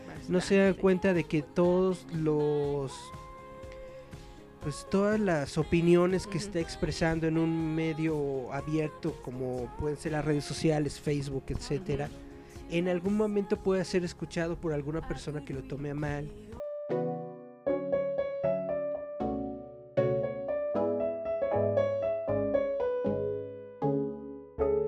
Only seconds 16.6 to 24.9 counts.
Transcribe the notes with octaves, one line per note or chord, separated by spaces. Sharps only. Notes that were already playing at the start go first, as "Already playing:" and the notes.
Already playing: D5
C#3 E3 B3 F#4 B4
D3 F#3 C#4 C#5
C#5
C#5
D3 F#3 C#4 E5
D5
D5
C#2 B2 A3 C#4 F#4
C#2 B2 A3 C#4 F#4 C#5
C#5
D5
G#2 G#3 B3 E4 G#4 D5
E5
E5
C#5
G#2 G#3 B3 E4 G#4 D5
C#5
E5
G#1 G#2 G#3 C#4 D5
C#5
B4
G#1 G#2 G#3 C#4
D2 D3 A3 C#4 G#4
D2 D3 A3 C#4 G#4 A4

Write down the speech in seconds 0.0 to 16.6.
No se dan cuenta de que todos los pues todas las opiniones que está expresando en un medio abierto como pueden ser las redes sociales, Facebook, etcétera, en algún momento puede ser escuchado por alguna persona que lo tome a mal